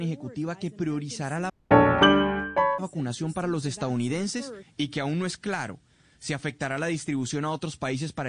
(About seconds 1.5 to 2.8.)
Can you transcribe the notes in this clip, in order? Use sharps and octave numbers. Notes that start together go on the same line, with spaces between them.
E1 A#1 A4 C#5
D2 G3 D6 G6 F#7
C#5 A5 B5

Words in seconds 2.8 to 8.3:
vacunación para los estadounidenses y que aún no es claro se afectará la distribución a otros países para